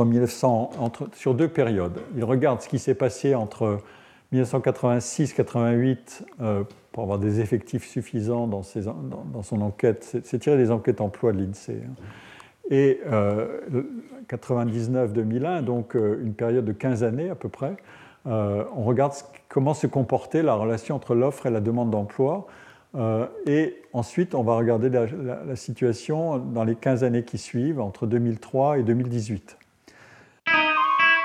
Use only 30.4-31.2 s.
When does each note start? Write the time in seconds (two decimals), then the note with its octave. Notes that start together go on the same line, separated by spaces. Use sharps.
30.47 E4
30.53 D#4 D#6
30.77 C6
30.84 C#6
31.00 E4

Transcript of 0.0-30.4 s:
1900, entre, sur deux périodes. Il regarde ce qui s'est passé entre 1986-88 pour avoir des effectifs suffisants dans, dans, son enquête. C'est tiré des enquêtes emploi de l'INSEE. Hein. Et 99-2001, euh, donc euh, une période de 15 années à peu près, euh, on regarde comment se comportait la relation entre l'offre et la demande d'emploi. et ensuite, on va regarder la, situation dans les 15 années qui suivent, entre 2003 et 2018.